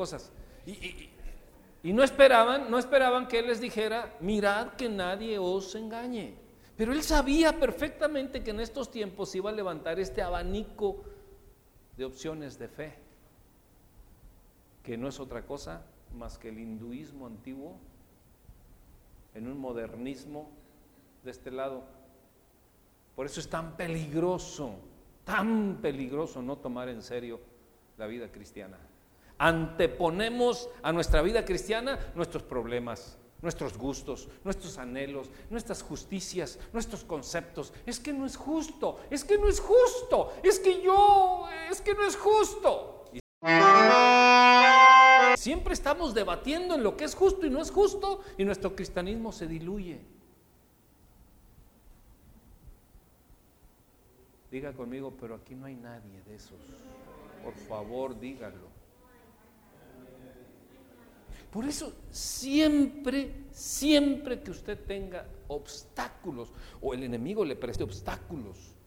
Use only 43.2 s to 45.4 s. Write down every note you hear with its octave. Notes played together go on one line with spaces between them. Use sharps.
E3 E4
G3 G4
A3 A4
B3 B4
C4 C5
B3 B4